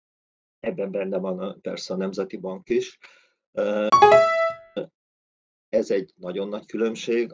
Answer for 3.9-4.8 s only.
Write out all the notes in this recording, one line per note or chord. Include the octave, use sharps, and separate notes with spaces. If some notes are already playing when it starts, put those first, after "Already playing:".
C#6
G#4
E5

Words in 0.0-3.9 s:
Ebben benne van persze a Nemzeti Bank is.